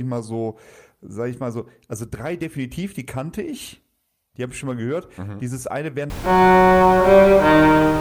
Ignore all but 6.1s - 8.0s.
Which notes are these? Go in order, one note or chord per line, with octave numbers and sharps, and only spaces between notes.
F#3
G3
D#3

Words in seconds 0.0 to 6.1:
mal so, sage ich mal so, also drei definitiv, die kannte ich. Die habe ich schon mal gehört. Dieses eine wären